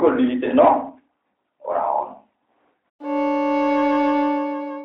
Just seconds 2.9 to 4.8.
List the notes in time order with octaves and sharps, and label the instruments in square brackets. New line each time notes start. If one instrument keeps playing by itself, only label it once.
[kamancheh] D4 C#5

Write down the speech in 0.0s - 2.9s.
di no orang orang.